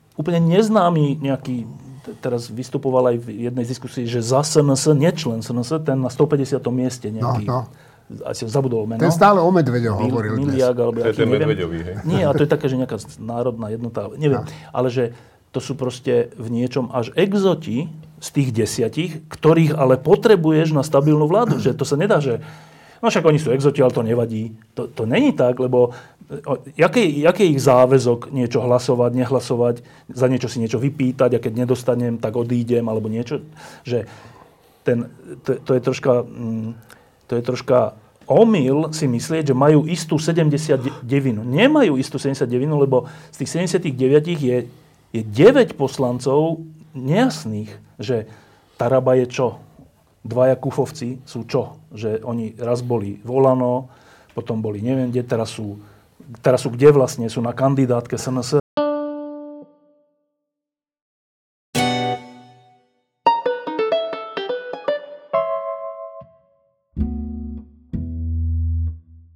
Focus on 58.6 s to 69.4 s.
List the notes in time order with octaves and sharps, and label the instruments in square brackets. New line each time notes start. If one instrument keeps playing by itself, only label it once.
[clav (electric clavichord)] D4
[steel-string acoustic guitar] B2 B3 D4 G4 A#4 F#5
[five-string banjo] A#5
B4
D#4
A4
E5
A4
G4
B4
G#5
D5
[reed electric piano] C#5 E5 C6
[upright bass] D2 B3
E2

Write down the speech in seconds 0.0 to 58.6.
úplne neznámi nejaký, teraz vystupoval aj v jednej z diskusí, že za SNS, nečlen SNS, ten na 150. mieste nejaký, no. Asi zabudol meno. Ten stále o medveďoch Mil- hovoril dnes. Miliak, alebo To je ten. Medveďový, hej? Nie, a to je také, že nejaká národná jednota, neviem. Ale že to sú proste v niečom až exoti z tých desiatich, ktorých ale potrebuješ na stabilnú vládu. Že to sa nedá, že no však oni sú exoti, ale to nevadí. To, to není tak, lebo jaký, jaký je ich záväzok niečo hlasovať, nehlasovať, za niečo si niečo vypýtať a keď nedostanem, tak odídem, alebo niečo. Že ten, to, to je troška, mm, to je troška omyl si myslieť, že majú istú 79. Nemajú istú 79, lebo z tých 79 je, je 9 poslancov nejasných, že Taraba je čo? Dvaja kufovci sú čo? Že oni raz boli volano, potom boli neviem kde, teraz sú teraz sú kde vlastne, sú na kandidátke SNS,